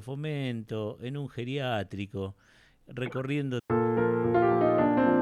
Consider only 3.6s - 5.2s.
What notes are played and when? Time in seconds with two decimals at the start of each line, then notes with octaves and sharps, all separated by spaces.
3.70 A#2 A4
3.97 F3 A#4
4.24 A#2
4.34 F4
4.42 G4
4.51 F3
4.61 D#4
4.78 A#2 D4
4.97 C4
5.06 F3